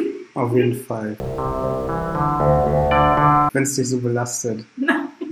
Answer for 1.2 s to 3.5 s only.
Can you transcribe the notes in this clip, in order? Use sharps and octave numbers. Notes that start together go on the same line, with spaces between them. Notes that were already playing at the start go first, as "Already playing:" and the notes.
Already playing: C2 A4
C3
C2
E3
D3
D2
D2
D3 D5
D3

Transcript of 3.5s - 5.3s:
Wenn es dich so belastet.